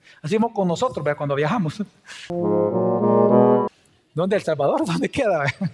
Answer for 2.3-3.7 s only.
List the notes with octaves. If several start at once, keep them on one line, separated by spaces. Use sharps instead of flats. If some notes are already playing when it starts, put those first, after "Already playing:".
Already playing: F3
G#2
A#2 F#3
A#2 G#3
B2 G#3